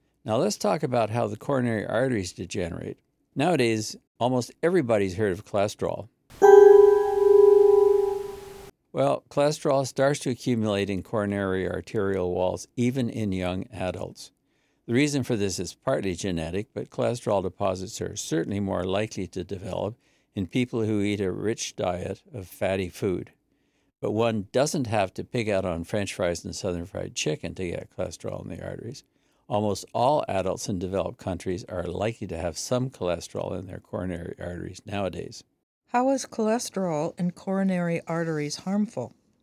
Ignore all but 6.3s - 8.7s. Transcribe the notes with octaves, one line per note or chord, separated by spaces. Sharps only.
G4 G#4 G5 G#5 B5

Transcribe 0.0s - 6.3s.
Now let's talk about how the coronary arteries degenerate. Nowadays, almost everybody's heard of cholesterol.